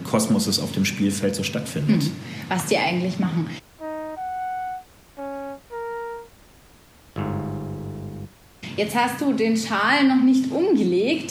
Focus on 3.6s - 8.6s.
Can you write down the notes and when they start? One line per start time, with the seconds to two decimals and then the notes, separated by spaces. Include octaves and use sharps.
3.81 D#4
4.17 F#5
5.18 C#4
5.72 A#4
7.16 G1 G#2